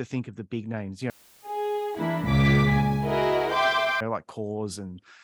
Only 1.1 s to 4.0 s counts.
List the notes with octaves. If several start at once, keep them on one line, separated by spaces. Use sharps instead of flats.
G#4
E3 A#3 D4 E4
C#2 A#2 C#3 G#3 D6 B6
G#5
E4 F#4 G#4 A#4 D#5
E5 G5 C6 D6 G6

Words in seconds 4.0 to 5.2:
know, like KAWS and